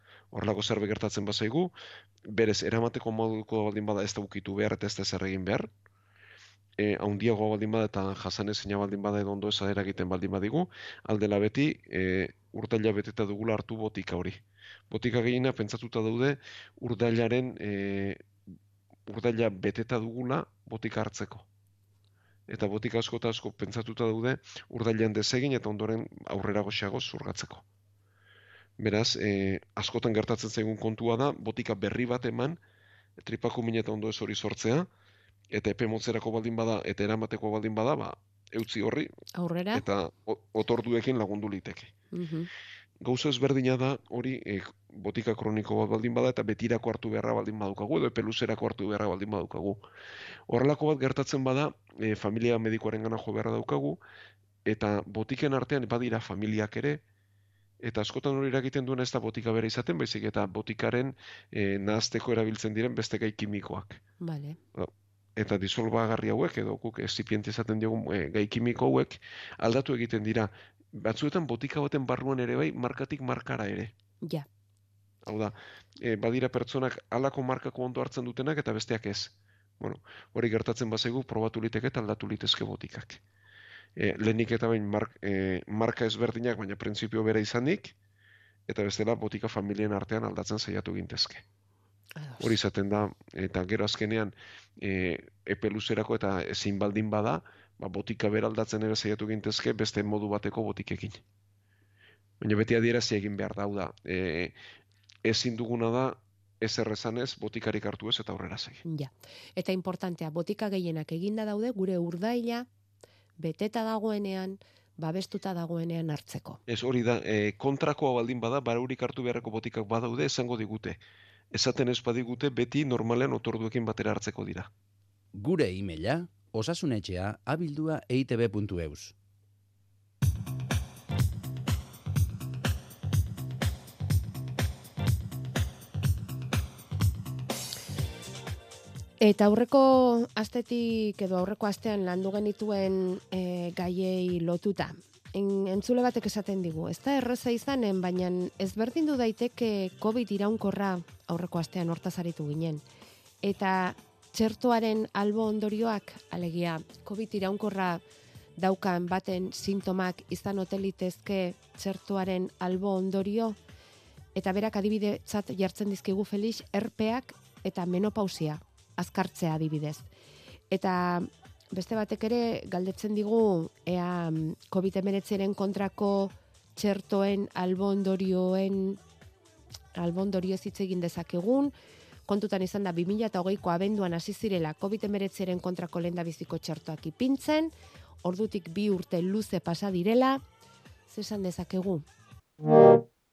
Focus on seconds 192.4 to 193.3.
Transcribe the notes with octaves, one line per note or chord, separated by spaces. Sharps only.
B2 D#3 G3 A#3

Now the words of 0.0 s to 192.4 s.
Horrelako zerbe gertatzen bazaigu, berez, eramateko moduko baldin bada ez da ukitu behar eta ez da zer egin behar. E, haundiagoa baldin bada eta jasan ezina baldin bada edo ondo ez eragiten baldin badigu, aldela beti, e, urtaila beteta dugula hartu botika hori. Botika gehiena pentsatuta daude urdailaren e, urdaila beteta dugula botika hartzeko. Eta botika asko eta asko pentsatuta daude urdailean desegin eta ondoren aurrera goxeago zurgatzeko. Beraz, e, askotan gertatzen zaigun kontua da, botika berri bat eman, tripako min eta ondo ez hori sortzea, eta epe motzerako baldin bada, eta eramateko baldin bada, ba, eutzi horri, Aurrera. eta otorduekin lagundu liteke. Mhm. Gauza ezberdina da hori e, botika kroniko bat baldin bada eta betirako hartu beharra baldin badukagu edo epe luzerako hartu beharra baldin badukagu. Horrelako bat gertatzen bada e, familia medikoaren gana jo beharra daukagu eta botiken artean badira familiak ere eta askotan hori eragiten duena ez da botika bere izaten, baizik eta botikaren e, nahazteko erabiltzen diren beste gai kimikoak. Vale. Eta disolbagarri hauek edo guk ezipiente esaten diogun e, gai kimiko hauek aldatu egiten dira. Batzuetan botika baten barruan ere bai markatik markara ere. Ja. Hau da, e, badira pertsonak halako markako ondo hartzen dutenak eta besteak ez. Bueno, hori gertatzen bazaigu probatu liteke eta aldatu litezke botikak. E, lehenik eta bain mark, e, marka ezberdinak, baina printzipio bera izanik, eta bestela botika familien artean aldatzen saiatu gintezke. Hori izaten da, eta gero azkenean e, epe luzerako eta ezin baldin bada, ba, botika bera aldatzen ere saiatu gintezke beste modu bateko botikekin. Baina beti adierazi egin behar da, hau da, e, ezin duguna da, ez errezanez, botikarik hartu ez eta aurrera segi. Ja. Eta importantea, botika gehienak eginda daude gure urdaila beteta dagoenean, babestuta dagoenean hartzeko. Ez hori da, e, kontrakoa baldin bada, baraurik hartu beharreko botikak badaude, esango digute. Esaten ez badigute, beti normalean otorduekin batera hartzeko dira. Gure e-maila osasunetxea abildua eitb.eus. Eta aurreko astetik edo aurreko astean landu genituen e, gaiei lotuta. En, entzule batek esaten digu, ez da erreza izanen, baina ezberdindu daiteke COVID iraunkorra aurreko astean hortaz aritu ginen. Eta txertoaren albo ondorioak, alegia, COVID iraunkorra daukan baten sintomak izan hotelitezke txertoaren albo ondorio, eta berak adibidetzat jartzen dizkigu Felix, erpeak eta menopausia azkartzea adibidez. Eta beste batek ere galdetzen digu ea mm, COVID-19 kontrako txertoen albondorioen albondorioz hitz egin dezakegun, kontutan izan da 2008ko abenduan hasi zirela COVID-19 kontrako lehendabiziko txertoak ipintzen, ordutik bi urte luze pasa direla, zesan dezakegu?